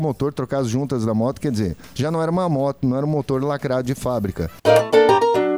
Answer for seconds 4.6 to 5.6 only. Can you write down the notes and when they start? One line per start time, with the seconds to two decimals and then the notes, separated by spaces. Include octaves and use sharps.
4.65 A2 D#4 A#4 D5 F5
4.79 A3
4.92 A#3 D4 A4
5.09 G2 G4 A#5
5.21 A#4 A#5
5.34 F#3 D4